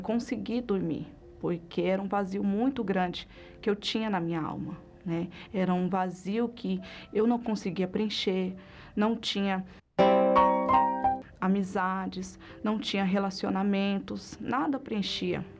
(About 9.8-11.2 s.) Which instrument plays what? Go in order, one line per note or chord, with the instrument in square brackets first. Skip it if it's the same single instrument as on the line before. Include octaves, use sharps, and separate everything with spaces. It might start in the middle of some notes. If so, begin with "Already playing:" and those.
[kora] G3 C4 E4
[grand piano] A#5 C#6
C6
G5 A#5
G5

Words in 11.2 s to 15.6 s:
amizades, não tinha relacionamentos, nada preenchia